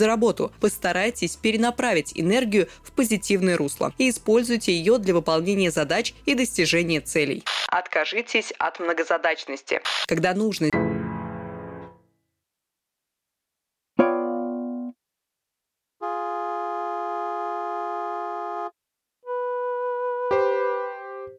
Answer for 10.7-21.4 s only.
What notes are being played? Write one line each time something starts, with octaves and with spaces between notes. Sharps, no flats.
A1 F2 A2 C#3 B6
B3 F4 C#5 D5 F5 G5
F4 G#4
B4
G4 C5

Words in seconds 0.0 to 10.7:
за работу. Постарайтесь перенаправить энергию в позитивное русло и используйте ее для выполнения задач и достижения целей. Откажитесь от многозадачности. Когда нужно